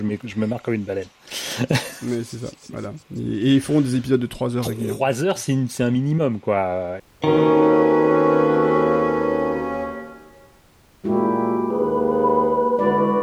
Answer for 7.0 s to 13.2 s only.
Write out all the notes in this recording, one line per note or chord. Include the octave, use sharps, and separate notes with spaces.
D#2 D#3 C4 C#4 F#4 A4 B4
A#2 G#3 E4 F#4 G4
D#2 G#4 B4
D3 G#3 E4 F#4 D5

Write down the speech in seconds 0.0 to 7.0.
je me, je me marre comme une baleine. mais c'est ça, voilà. Et, ils font des épisodes de 3 heures. 3 heures, c'est un minimum, quoi.